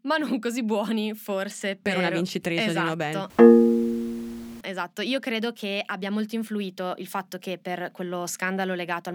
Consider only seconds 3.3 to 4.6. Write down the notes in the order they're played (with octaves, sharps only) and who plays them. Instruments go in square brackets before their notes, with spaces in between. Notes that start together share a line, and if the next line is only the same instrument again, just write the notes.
[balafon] A#3 F4 A#4